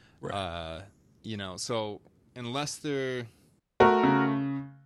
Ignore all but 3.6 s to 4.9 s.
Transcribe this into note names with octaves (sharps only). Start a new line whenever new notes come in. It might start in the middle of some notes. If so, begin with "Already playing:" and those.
A3 F#4 A#4
C#3